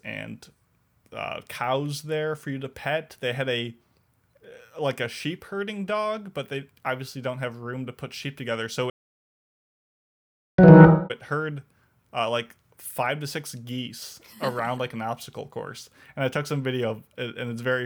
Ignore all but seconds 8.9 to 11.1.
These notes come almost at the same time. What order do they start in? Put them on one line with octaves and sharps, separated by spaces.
F#3 E3 D#3